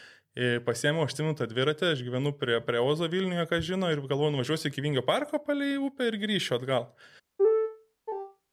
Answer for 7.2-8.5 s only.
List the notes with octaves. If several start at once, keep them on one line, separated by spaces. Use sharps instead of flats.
G4
A4
A4
G4